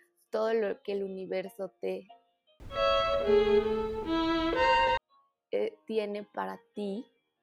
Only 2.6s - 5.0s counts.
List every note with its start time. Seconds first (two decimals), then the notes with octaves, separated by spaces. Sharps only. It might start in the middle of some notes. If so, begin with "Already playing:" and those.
2.73 C#5 E5
3.23 A3 G#4
3.66 A4
4.06 E4
4.56 C5 A#5